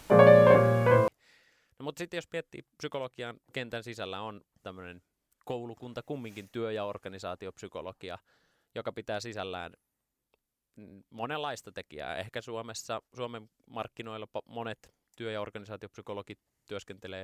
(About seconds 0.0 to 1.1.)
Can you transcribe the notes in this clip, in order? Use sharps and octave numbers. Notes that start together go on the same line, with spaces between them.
A#2 F3 G#3 D5
C#5
D5
C5
A#2 G3 C#5
B4
A2 C5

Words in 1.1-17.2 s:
Mm. No, mutta sitten jos miettii psykologian kentän sisällä on tämmöinen koulukunta kumminkin työ- ja organisaatiopsykologia, joka pitää sisällään monenlaista tekijää. Ehkä Suomessa, Suomen markkinoilla monet työ- ja organisaatiopsykologit työskentelee